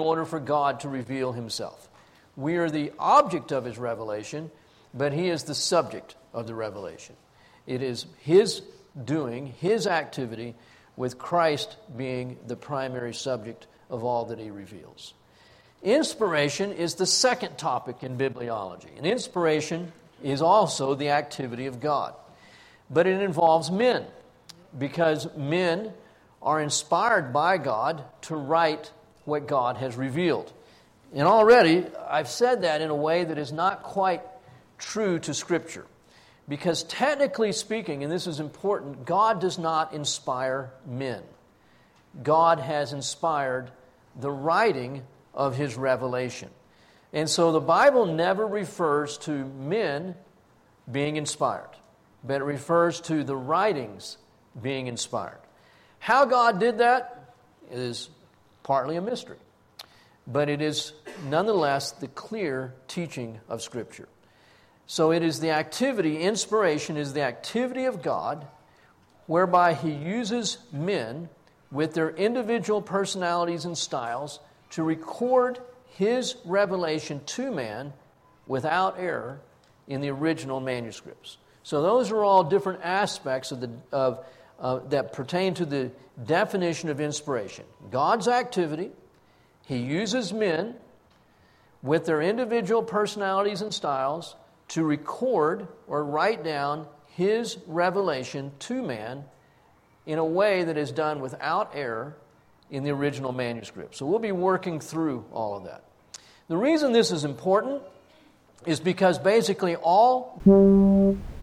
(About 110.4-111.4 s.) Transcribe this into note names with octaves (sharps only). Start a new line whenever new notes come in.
G3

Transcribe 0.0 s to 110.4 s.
order for God to reveal himself. We are the object of his revelation, but he is the subject of the revelation. It is his doing, his activity, with Christ being the primary subject of all that he reveals. Inspiration is the second topic in bibliology. And inspiration is also the activity of God. But it involves men, because men are inspired by God to write what God has revealed. And already, I've said that in a way that is not quite true to Scripture. Because technically speaking, and this is important, God does not inspire men. God has inspired the writing of his revelation. And so the Bible never refers to men being inspired, but it refers to the writings being inspired. How God did that is partly a mystery, but it is nonetheless the clear teaching of Scripture. So it is the activity, inspiration is the activity of God whereby He uses men with their individual personalities and styles to record his revelation to man without error in the original manuscripts. So those are all different aspects of the, of, uh, that pertain to the definition of inspiration. God's activity, he uses men with their individual personalities and styles to record or write down his revelation to man in a way that is done without error in the original manuscript. So we'll be working through all of that. The reason this is important is because basically all